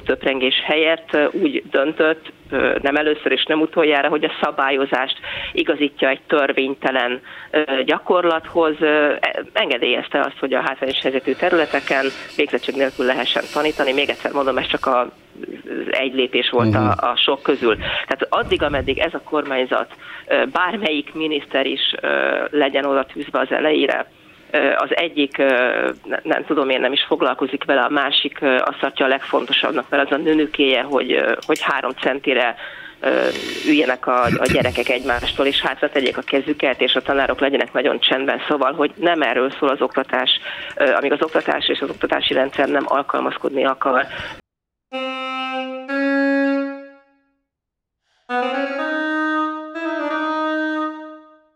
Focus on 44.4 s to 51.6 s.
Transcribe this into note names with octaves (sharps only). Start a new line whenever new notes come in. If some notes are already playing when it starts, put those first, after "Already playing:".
C4
C#4
B3
C4
C#4
C#4
D#4
E4
D#4
D4
D#4